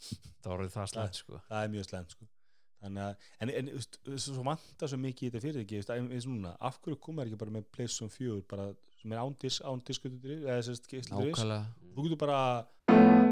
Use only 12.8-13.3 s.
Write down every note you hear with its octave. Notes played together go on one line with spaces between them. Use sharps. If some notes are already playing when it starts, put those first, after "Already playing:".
A2 F3 A3 B3